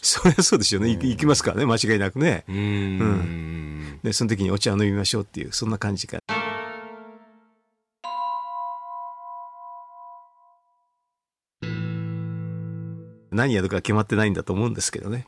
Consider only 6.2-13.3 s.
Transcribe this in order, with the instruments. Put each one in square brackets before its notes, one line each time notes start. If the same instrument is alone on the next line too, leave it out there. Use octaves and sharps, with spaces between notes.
[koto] A3 A#3 A4 A#4
[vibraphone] F5 B5 C6
[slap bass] A2 E3